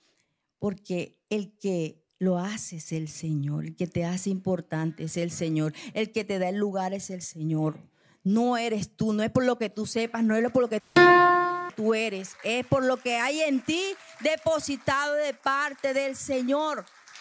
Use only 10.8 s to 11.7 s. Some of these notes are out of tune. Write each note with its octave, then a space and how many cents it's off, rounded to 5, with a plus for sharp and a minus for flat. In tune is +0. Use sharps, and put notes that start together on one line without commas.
F4 +25